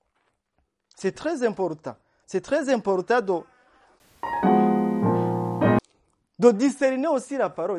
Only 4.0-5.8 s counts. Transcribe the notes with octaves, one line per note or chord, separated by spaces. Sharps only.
A#5
G#5
F3 G#3 B3 D#4 F#4 F#5
A#2 F3 A#3 D#4
A#2 G#3 B3 D#4 D#5